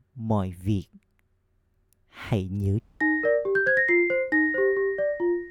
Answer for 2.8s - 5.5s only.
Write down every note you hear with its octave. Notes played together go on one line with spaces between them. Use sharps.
D#4 A#6
A#4 D5
G4
G6
C5 G#6
A#6
F4 C7
C5
D#4 A#6
G4 C5
G4
D5
F4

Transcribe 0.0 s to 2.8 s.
mọi việc, hãy nhớ